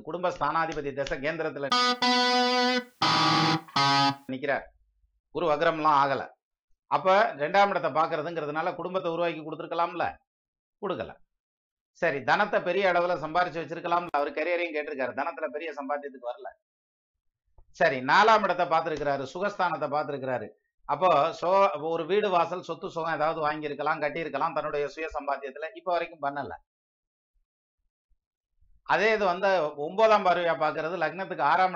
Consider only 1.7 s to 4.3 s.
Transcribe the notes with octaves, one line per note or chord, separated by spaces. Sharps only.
B3
B3
D#3 E3
C#3